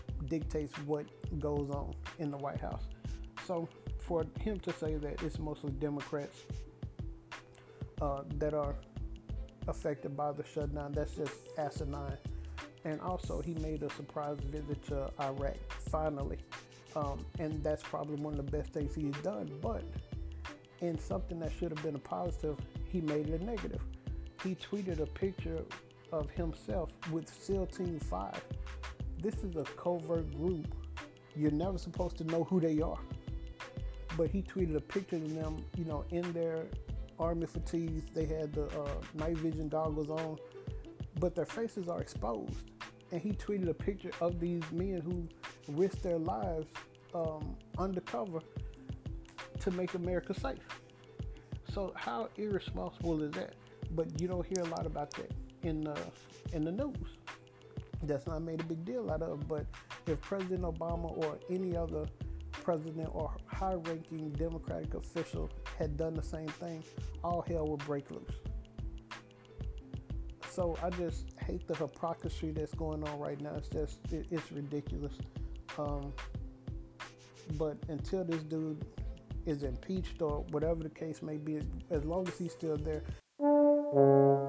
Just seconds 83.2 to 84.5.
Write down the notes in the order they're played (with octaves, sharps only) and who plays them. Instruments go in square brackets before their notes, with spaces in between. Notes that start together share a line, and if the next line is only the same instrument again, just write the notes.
[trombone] D4
C#3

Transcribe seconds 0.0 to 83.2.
dictates what goes on in the White House. So for him to say that it's mostly Democrats uh, that are affected by the shutdown, that's just asinine. And also he made a surprise visit to Iraq finally, um, and that's probably one of the best things he's done. But in something that should have been a positive, he made it a negative. He tweeted a picture of himself with SEAL Team 5. This is a covert group. You're never supposed to know who they are. But he tweeted a picture of them, you know, in their army fatigues. They had the uh, night vision goggles on, but their faces are exposed. And he tweeted a picture of these men who risked their lives um, undercover to make America safe. So how irresponsible is that? But you don't hear a lot about that in the in the news. That's not made a big deal out of. But if President Obama or any other president or high-ranking Democratic official had done the same thing, all hell would break loose. So I just hate the hypocrisy that's going on right now. It's just it, it's ridiculous. Um, but until this dude is impeached or whatever the case may be, as long as he's still there,